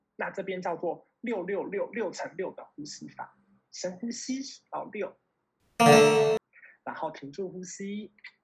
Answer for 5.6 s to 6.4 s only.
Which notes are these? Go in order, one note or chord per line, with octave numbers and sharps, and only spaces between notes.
A#3
D3
A3